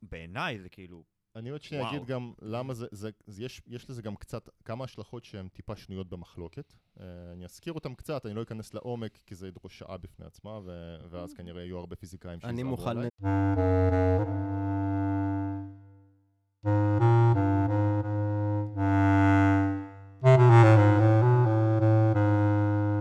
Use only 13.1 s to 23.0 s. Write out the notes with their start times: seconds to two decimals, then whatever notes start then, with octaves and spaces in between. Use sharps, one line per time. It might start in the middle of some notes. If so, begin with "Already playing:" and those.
13.22 G2
13.56 F#2
13.91 F#2
14.18 G#2
14.25 G2
16.65 G#2
17.00 A#2
17.34 G2
17.68 G#2
18.03 G#2
18.71 G2
20.24 C3
20.38 B2
20.50 A#2
20.63 A2
20.77 G#2
20.99 A2
21.23 B2
21.46 A2
21.80 A2
22.15 G#2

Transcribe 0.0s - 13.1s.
בעיניי זה כאילו... אני עוד שנייה. אגיד גם למה זה, זה, זה יש, יש לזה גם קצת, כמה השלכות שהן טיפה שנויות במחלוקת. אה, אני אזכיר אותן קצת, אני לא אכנס לעומק, כי זה ידרוש שעה בפני עצמה, ו, ואז כנראה יהיו הרבה פיזיקאים אני שיזרמו מוכן עליי.